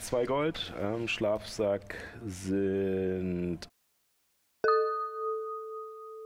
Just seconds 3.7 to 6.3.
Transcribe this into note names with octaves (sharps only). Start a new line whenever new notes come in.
A4 D#6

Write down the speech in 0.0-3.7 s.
zwei Gold, ähm, Schlafsack sind